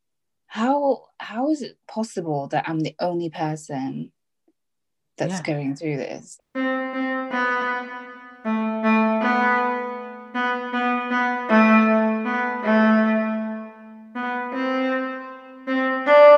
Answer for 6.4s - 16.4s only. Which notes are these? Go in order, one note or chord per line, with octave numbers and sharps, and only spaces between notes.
C4
C4
B3
A3
A3
B3
B3
B3
B3
A3
B3
A3
B3
C4
C4
D4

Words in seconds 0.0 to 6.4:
how how is it possible that I'm the only person that's yeah. going through this?